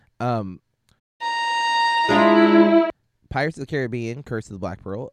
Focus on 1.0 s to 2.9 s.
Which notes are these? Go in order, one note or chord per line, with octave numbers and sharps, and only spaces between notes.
A#5
G#3 D4 E4 F4